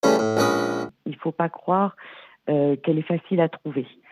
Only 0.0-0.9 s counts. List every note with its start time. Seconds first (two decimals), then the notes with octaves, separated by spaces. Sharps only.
0.03 C#3 E3 G3 A3 C#4
0.19 A2
0.37 A#1 G#3 C#4 B4 D#6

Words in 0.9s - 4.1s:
il ne faut pas croire euh, qu'elle est facile à trouver.